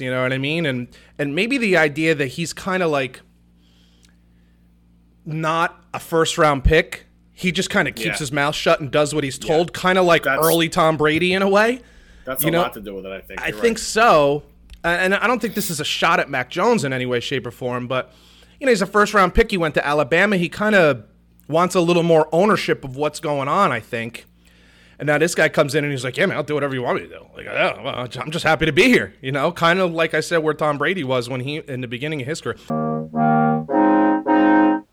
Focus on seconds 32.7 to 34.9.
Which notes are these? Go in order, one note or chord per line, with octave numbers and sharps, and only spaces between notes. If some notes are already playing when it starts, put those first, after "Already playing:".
Already playing: D#2 D#3 A#3
D#2 D#3 A#3
C#3 F3 G#3 C4 D#4
C#3 F3 G#3 C4 D#4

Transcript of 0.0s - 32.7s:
You know what I mean? And and maybe the idea that he's kind of like not a first round pick. he just kind of keeps Yeah. his mouth shut and does what he's told, kind of like That's- early Tom Brady in a way. That's You a know, lot to do with it. I think. I You're think right. so. Uh, And I don't think this is a shot at Mac Jones in any way, shape, or form, but you know, he's a first round pick. He went to Alabama. He kind of wants a little more ownership of what's going on, I think. And now this guy comes in and he's like, "Yeah, man, I'll do whatever you want me to do. Like, yeah, well, I'm just happy to be here." You know, kind of like I said, where Tom Brady was when he in the beginning of his career.